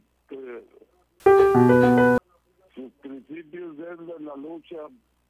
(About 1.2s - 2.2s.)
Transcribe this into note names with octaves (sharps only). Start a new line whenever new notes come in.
G4
G4
B2
B4
B3
B4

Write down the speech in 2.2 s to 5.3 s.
sus principios desde la lucha